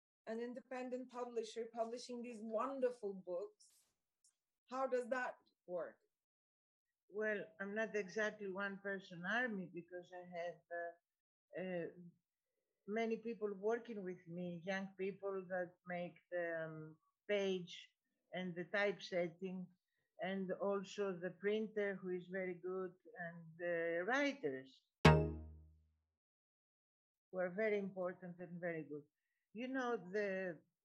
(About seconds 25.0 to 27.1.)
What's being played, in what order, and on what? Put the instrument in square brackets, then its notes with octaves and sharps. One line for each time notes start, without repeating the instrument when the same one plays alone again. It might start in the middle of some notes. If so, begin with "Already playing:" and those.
[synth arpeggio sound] D#2 D#3 D#4 F4 G#4 E7